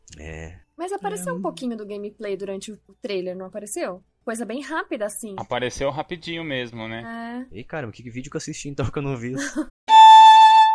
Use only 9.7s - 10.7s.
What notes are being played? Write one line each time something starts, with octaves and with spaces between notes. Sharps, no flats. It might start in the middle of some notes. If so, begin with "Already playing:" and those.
A5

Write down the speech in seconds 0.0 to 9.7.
É. Mas apareceu é. um pouquinho do gameplay durante o trailer, não apareceu? Coisa bem rápida, assim. Apareceu rapidinho mesmo, né? É. E caramba, que vídeo que eu assisti então que eu não vi?